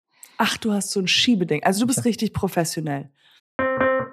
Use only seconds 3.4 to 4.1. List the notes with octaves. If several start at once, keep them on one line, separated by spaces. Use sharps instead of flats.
C4
C4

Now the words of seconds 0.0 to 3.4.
Ach, du hast so ein Schiebeding. Also du bist ja. richtig professionell.